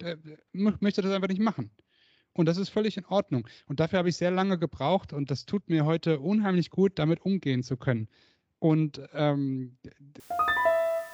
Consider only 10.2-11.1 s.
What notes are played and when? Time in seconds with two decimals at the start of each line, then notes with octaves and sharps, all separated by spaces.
10.30 F5
10.39 D#6
10.48 A6
10.57 B5
10.65 E5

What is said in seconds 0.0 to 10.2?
Er möchte das einfach nicht machen. Und das ist völlig in Ordnung. Und dafür habe ich sehr lange gebraucht und das tut mir heute unheimlich gut, damit umgehen zu können. Und ähm,